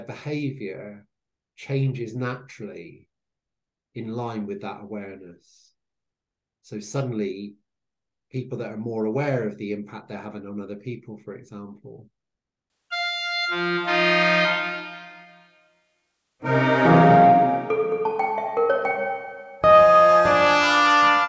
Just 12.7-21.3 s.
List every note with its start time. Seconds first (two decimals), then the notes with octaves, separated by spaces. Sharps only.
12.91 F5
13.50 F3
13.86 F3 D#4 F4
16.44 C3 C#4 D#4 A#4
16.85 E3 F#3 A#3 G#4
17.70 A4
17.92 A4
18.05 A5
18.19 G5
18.38 E5
18.57 A#4
18.70 C#5
18.85 G5
19.64 F3 D#5 G#5 D#6
20.25 D4 D5
20.62 B4 F5 D6